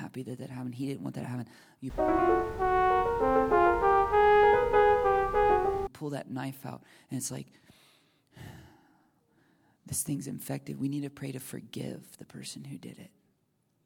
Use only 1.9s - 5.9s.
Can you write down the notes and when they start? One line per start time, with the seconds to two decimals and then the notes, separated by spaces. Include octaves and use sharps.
1.98 D#4 F#4
2.08 E4
2.18 F4
2.29 A4
2.60 F#4
2.90 A#4
3.05 A#4
3.20 C4 A4
3.36 A4
3.51 F4 G#4
3.66 A#4
3.81 G4 A#4
4.12 G#4
4.43 A#4
4.53 B4
4.63 A#4
4.72 G#4 B4
5.04 G4
5.34 G#4 B4
5.50 F#4
5.64 G4